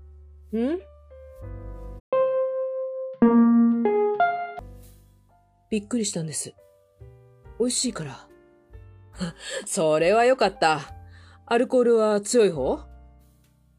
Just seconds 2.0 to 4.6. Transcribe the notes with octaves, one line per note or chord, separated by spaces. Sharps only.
C5
A#3
G#4
F5